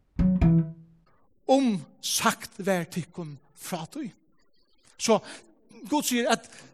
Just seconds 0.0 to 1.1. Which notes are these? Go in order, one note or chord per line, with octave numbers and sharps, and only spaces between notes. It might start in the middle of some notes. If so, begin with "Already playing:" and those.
F#3
E3